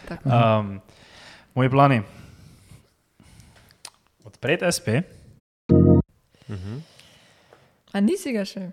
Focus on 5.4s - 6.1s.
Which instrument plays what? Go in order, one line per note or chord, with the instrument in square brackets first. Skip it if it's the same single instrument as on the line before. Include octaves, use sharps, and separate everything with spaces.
[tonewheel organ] F#2 C#3 F3 A#3 D#4